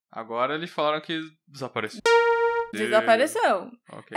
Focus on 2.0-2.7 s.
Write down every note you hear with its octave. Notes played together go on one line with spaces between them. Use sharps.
A#4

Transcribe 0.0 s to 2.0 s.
Agora eles falaram que desapareceu.